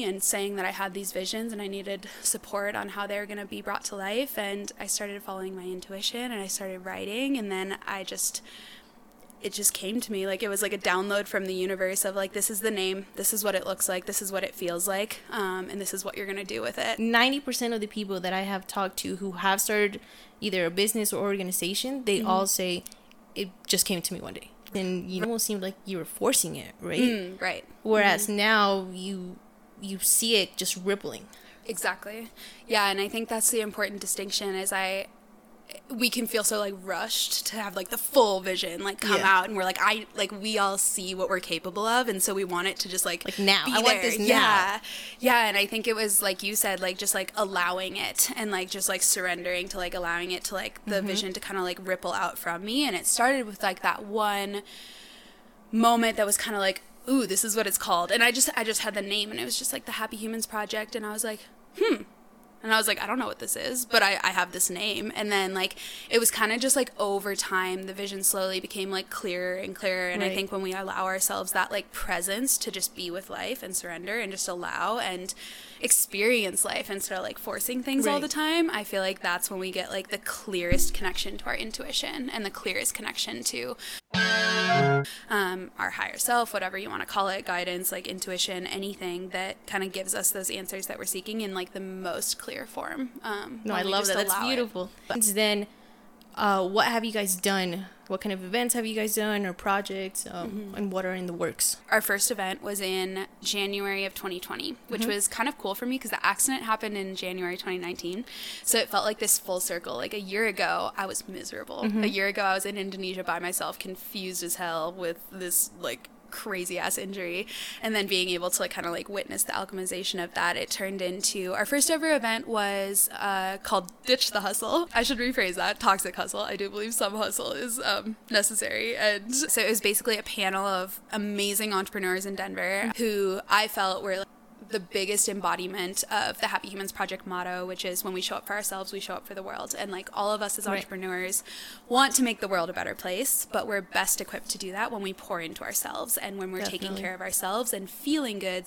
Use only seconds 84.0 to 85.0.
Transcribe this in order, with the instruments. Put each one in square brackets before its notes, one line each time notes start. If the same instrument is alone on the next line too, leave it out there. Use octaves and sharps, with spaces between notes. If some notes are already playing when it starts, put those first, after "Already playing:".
[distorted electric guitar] F#3 [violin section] A3 G6 G#6
[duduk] C#3 [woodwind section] F5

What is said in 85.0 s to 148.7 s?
um, our higher self, whatever you want to call it, guidance, like intuition, anything that kind of gives us those answers that we're seeking in like the most clear form. Um, No, I love that. That's allow it. beautiful. Since then, uh, what have you guys done? What kind of events have you guys done or projects? Um, Mm-hmm. And what are in the works? Our first event was in January of 2020, which Mm-hmm. was kind of cool for me because the accident happened in January 2019. So it felt like this full circle. Like a year ago, I was miserable. Mm-hmm. A year ago, I was in Indonesia by myself, confused as hell with this like crazy ass injury. And then being able to like kind of like witness the alchemization of that it turned into our first ever event was uh, called ditch the hustle. I should rephrase that toxic hustle. I do believe some hustle is um, necessary. And so it was basically a panel of amazing entrepreneurs in denver who i felt were like, the biggest embodiment of the Happy Humans Project motto, which is when we show up for ourselves, we show up for the world. And like all of us as Right. entrepreneurs want to make the world a better place, but we're best equipped to do that when we pour into ourselves and when we're taking care of ourselves and feeling good